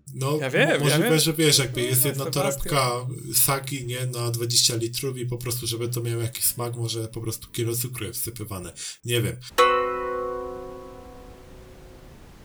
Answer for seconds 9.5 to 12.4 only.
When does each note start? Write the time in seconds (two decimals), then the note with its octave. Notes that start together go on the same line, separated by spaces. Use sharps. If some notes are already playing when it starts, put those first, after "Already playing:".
9.58 C4 F#4 B4 E6